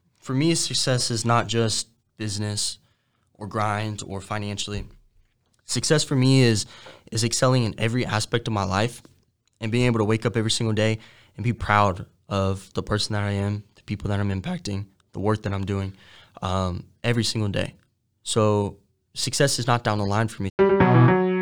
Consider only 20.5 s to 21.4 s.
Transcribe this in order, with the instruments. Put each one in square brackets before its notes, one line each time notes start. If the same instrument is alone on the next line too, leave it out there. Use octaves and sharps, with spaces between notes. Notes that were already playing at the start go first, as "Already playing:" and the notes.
[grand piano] G3
G3
[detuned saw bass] B2 [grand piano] F#3
[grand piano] E3
F#3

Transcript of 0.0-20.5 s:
for me, success is not just business or grind or financially. Success for me is is excelling in every aspect of my life and being able to wake up every single day and be proud of the person that I am, the people that I'm impacting, the work that I'm doing um, every single day. So success is not down the line for me.